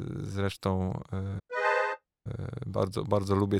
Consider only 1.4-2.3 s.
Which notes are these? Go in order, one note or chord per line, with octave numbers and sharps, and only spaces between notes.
G#4 B4 C5 D#5 A5